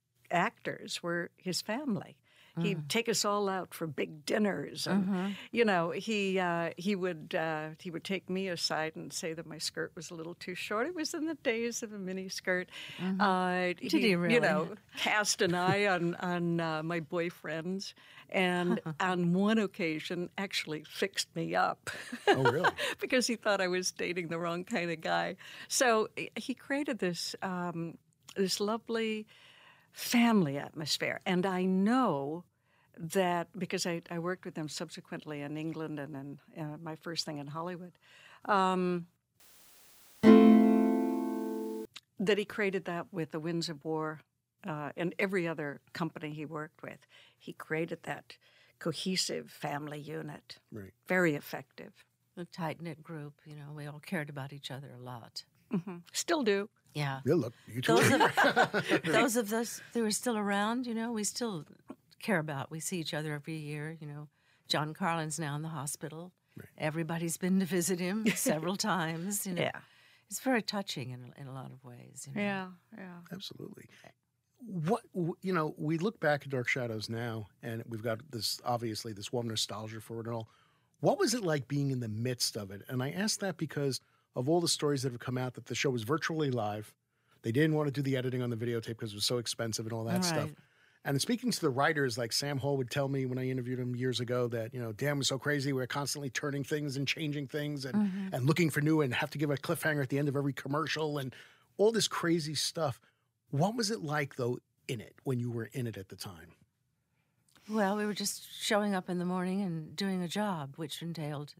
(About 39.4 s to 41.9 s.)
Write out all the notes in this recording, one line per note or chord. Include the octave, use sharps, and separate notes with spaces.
A3 C4 E4 F4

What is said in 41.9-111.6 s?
that he created that with the Winds of War uh, and every other company he worked with. He created that cohesive family unit. Right. Very effective. A tight knit group, you know, we all cared about each other a lot. Still do. Yeah. Yeah, look, you two. Those of, those of us that are still around, you know, we still care about. We see each other every year, you know. John Karlen's now in the hospital. Everybody's been to visit him several times, you know. Yeah. It's very touching in, in a lot of ways. You know? Yeah, yeah. Absolutely. What you know, we look back at Dark Shadows now, and we've got this obviously this warm nostalgia for it and all. What was it like being in the midst of it? And I ask that because of all the stories that have come out that the show was virtually live. They didn't want to do the editing on the videotape because it was so expensive and all that stuff. Right. And speaking to the writers, like Sam Hall would tell me when I interviewed him years ago that, you know, Dan was so crazy. We are constantly turning things and changing things and, mm-hmm. and looking for new and have to give a cliffhanger at the end of every commercial and all this crazy stuff. What was it like, though, in it when you were in it at the time? Well, we were just showing up in the morning and doing a job, which entailed